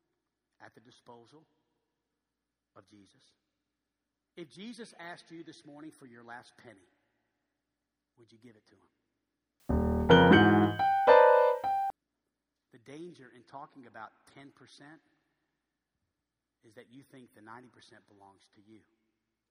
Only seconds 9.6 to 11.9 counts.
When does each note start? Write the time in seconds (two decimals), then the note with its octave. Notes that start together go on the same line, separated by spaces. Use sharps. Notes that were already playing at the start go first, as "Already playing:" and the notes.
9.69 D#1
10.09 F2 C#3 A#4 B4 F#6 G7
10.31 G#2 E3 F#4 G6 C#7 F#7
10.79 G5
11.07 B4 C5 D5 D#5 A5 A#5
11.64 G5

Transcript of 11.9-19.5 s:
The danger in talking about 10% is that you think the 90% belongs to you.